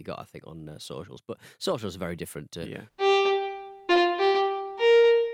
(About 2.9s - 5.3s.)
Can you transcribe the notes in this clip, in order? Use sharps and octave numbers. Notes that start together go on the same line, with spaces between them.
G4
F4
G4
A#4